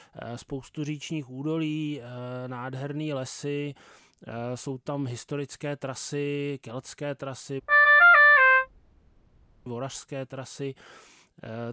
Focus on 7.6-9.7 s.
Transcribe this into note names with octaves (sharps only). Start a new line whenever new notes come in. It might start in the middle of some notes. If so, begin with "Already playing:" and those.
D5
D5
F5
D5
C5